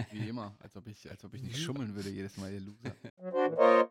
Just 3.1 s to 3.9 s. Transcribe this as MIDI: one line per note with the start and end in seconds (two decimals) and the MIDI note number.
3.20 3.29 54
3.33 3.46 62
3.33 3.46 66
3.33 3.46 72
3.46 3.54 46
3.46 3.54 52
3.58 3.81 58
3.58 3.81 65
3.58 3.81 70
3.58 3.81 72
3.58 3.81 73
3.58 3.81 75